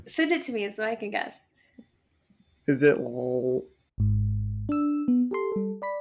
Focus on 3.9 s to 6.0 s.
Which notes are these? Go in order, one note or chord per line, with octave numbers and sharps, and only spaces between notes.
G#1 G#2
D4 E6
B3
G4 A4 C6
G3 A4
D5 B5 B6